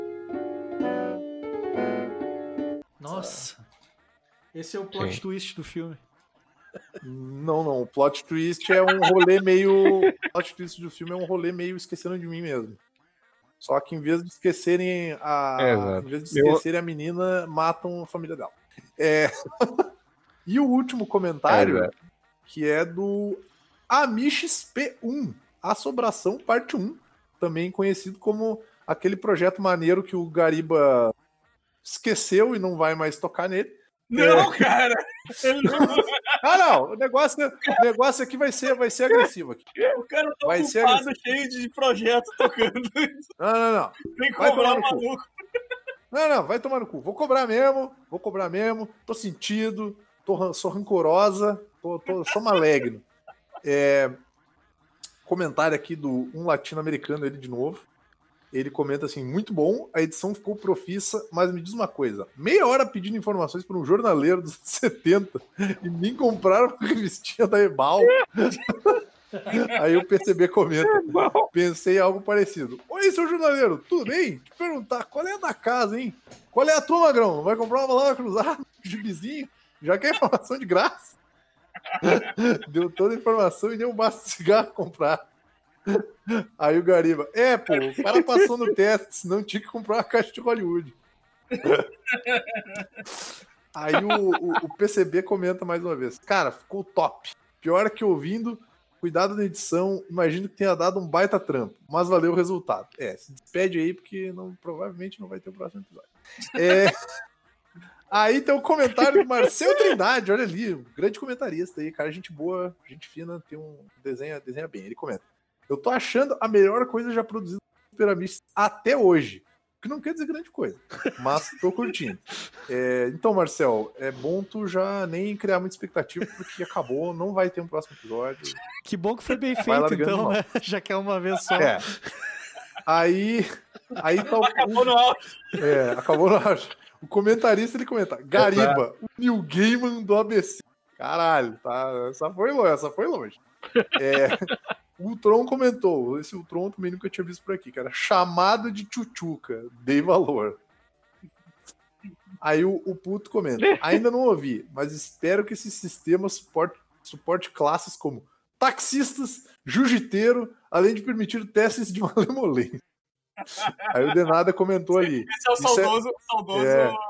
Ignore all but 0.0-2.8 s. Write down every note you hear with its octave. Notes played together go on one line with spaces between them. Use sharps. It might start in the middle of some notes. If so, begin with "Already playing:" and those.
Already playing: F4 G#4
F4
D4 F#4
F4
G#2 F#3 B3 D4
A4
G#4
F#4
A2 G#3 B3 F4
G#4
D4 F#4
D4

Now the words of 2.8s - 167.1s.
Nossa. Esse é o plot Sim. twist do filme. Não, não. O plot twist é um rolê meio. O plot twist do filme é um rolê meio esquecendo de mim mesmo. Só que em vez de esquecerem a. É, em vez de Eu- esquecerem a menina, matam a família dela. É... e o último comentário, É, que é do Amish P1, Assobração Parte 1, também conhecido como aquele projeto maneiro que o Gariba esqueceu e não vai mais tocar nele. Não, cara! Ele não- Ah, não, o negócio, o negócio aqui vai ser, vai ser agressivo aqui. o cara tá Vai ser cheio de projeto tocando. Não, não, não. Tem que Vai cobrar tomar o no cu. maluco. Não, não, vai tomar no cu. Vou cobrar mesmo, vou cobrar mesmo. Tô sentido, tô, sou rancorosa, tô, tô, sou maligno. É, comentário aqui do um latino-americano, ele de novo. Ele comenta assim: muito bom, a edição ficou profissa, mas me diz uma coisa: meia hora pedindo informações para um jornaleiro dos anos 70 e nem compraram uma revistinha da Ebal. Aí o PCB comenta: pensei algo parecido. Oi, seu jornaleiro, tudo bem? Te perguntar, qual é a da casa, hein? Qual é a tua, Magrão? Vai comprar uma palavra cruzada? Gibizinho? Já quer informação de graça? Deu toda a informação e nem um basta de cigarro comprar. Aí o Gariba, é, pô, o cara passou no teste, senão tinha que comprar uma caixa de Hollywood. Aí o, o- o PCB comenta mais uma vez, cara, ficou top. Pior que ouvindo, cuidado na edição, imagino que tenha dado um baita trampo, mas valeu o resultado. É, se despede aí, porque não, provavelmente não vai ter o próximo episódio. É, Aí tem o comentário do Marcel Trindade, olha ali, um grande comentarista aí, cara, gente boa, gente fina, tem um desenha, desenha bem. Ele comenta: Eu tô achando a melhor coisa já produzida por Piramistas até hoje. O que não quer dizer grande coisa, mas tô curtindo. É, então, Marcel, é bom tu já nem criar muita expectativa, porque acabou, não vai ter um próximo episódio. Que bom que foi bem feito, então, né? Já que é uma vez só. É. Aí, aí tá o, Acabou no áudio. É, acabou no auge. O comentarista ele comenta: Gariba, o New Gaiman do ABC. Caralho, tá? Essa foi longe, essa foi longe. É, o Ultron comentou: esse Ultron também nunca tinha visto por aqui, cara. Chamado de tchutchuca, dei valor. Aí o, o puto comenta: ainda não ouvi, mas espero que esse sistema suporte, suporte classes como taxistas, jiu-jiteiro, além de permitir testes de malemolência. Aí o Denada comentou ali. Esse é o é- saudoso, saudoso É.